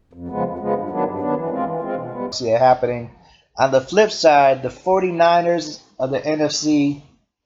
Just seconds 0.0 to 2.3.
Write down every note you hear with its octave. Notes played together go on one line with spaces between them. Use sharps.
F2
C#3 F3 G#3 B3
F2
C#3 F3 G#3 B3
G2
D#3 F#3 B3 D4
G2
D#3 F#3 B3 D4
E3
G#3 C4 F4
E3
G#3 C4 F4
B2
G3 B3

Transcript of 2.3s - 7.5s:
see that happening. On the flip side, the 49ers of the NFC,